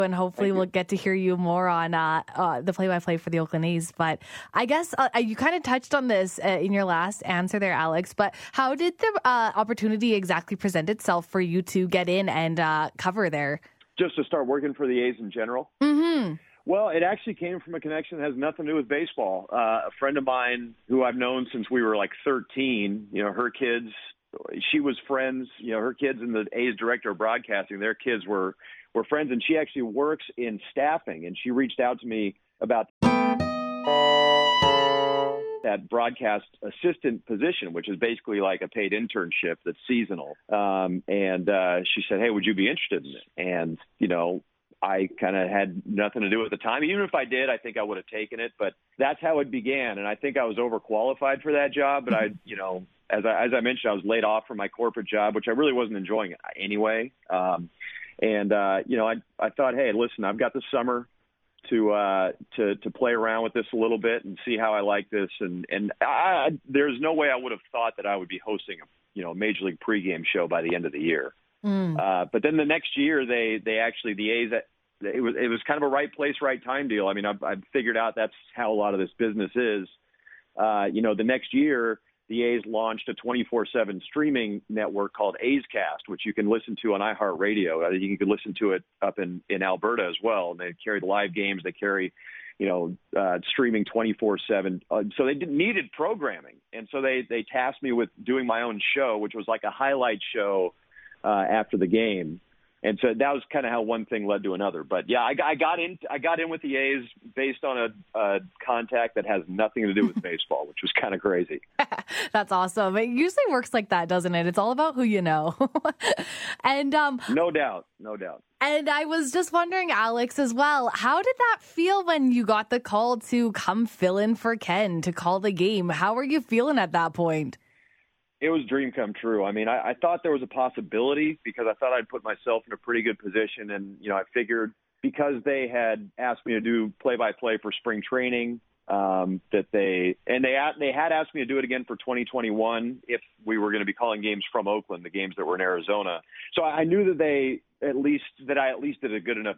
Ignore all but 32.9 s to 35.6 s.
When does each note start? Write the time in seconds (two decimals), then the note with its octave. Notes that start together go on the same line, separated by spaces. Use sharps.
33.02 A3 B3 G5
33.40 D#5
33.87 D3 B5
34.62 C#3 A4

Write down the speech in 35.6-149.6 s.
that broadcast assistant position, which is basically like a paid internship that's seasonal. Um, and, uh, she said, Hey, would you be interested in it? And, you know, I kind of had nothing to do with the time. Even if I did, I think I would have taken it. But that's how it began, and I think I was overqualified for that job. But I, you know, as I as I mentioned, I was laid off from my corporate job, which I really wasn't enjoying anyway. Um, and uh, you know, I I thought, hey, listen, I've got the summer to uh, to to play around with this a little bit and see how I like this. And and I, there's no way I would have thought that I would be hosting a you know major league pregame show by the end of the year. Mm. Uh, but then the next year, they they actually the A's it was it was kind of a right place, right time deal. I mean, I've, I've figured out that's how a lot of this business is. Uh, you know, the next year the A's launched a 24/7 streaming network called A's Cast, which you can listen to on iHeartRadio. You can listen to it up in in Alberta as well. And they carry the live games. They carry, you know, uh, streaming 24/7. Uh, so they needed programming, and so they they tasked me with doing my own show, which was like a highlight show uh, after the game and so that was kind of how one thing led to another. But yeah, I, I got in. I got in with the A's based on a, a contact that has nothing to do with baseball, which was kind of crazy. That's awesome. It usually works like that, doesn't it? It's all about who you know. and um, no doubt, no doubt. And I was just wondering, Alex, as well, how did that feel when you got the call to come fill in for Ken to call the game? How were you feeling at that point? It was dream come true. I mean, I, I thought there was a possibility because I thought I'd put myself in a pretty good position, and you know, I figured because they had asked me to do play by play for spring training, um, that they and they they had asked me to do it again for 2021 if we were going to be calling games from Oakland, the games that were in Arizona. So I knew that they at least that I at least did a good enough